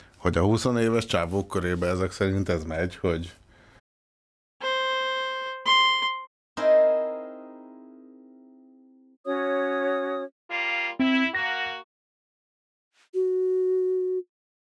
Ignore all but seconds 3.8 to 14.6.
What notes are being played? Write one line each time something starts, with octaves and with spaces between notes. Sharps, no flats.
C5
C6
C4 D#4 E4 G#4 A#4 C5
C#4 F#4 C#5 D#6
G3 A#3 F4
C4 E4
A#3 F#4 A#6
F#4